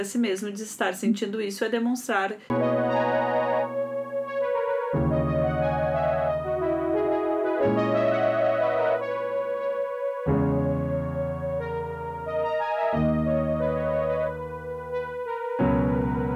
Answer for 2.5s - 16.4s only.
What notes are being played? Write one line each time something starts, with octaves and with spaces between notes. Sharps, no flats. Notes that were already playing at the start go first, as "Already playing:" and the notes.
Already playing: B2 A#3 E4 G#4 B4 C#5
D#5
F#5
A#5
G#5
F#5
D#5
C#5
C#5
B4
A#4
B4
D#2 C#3 E3 C#5
D#5
D#5
F#5
G#5
E5
D#5
F#4
E4
F#4
G#4
G#4
B4
A#2 G#3 C#4 E4 G#4 C#5
D#5
E5
F#5
C#5
B4
A#4
B4
C#5
B4
C#5
E2 C#3 G#3 C#4
A#4
D#5
A#5
G#5
E5
D#2 D#3 A#3 D#5
C#5
B4
C#5
C#5
B4
B4
A#4
C#2 B2 F#3 C#4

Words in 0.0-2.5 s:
si mesmo de estar sentindo isso é demonstrar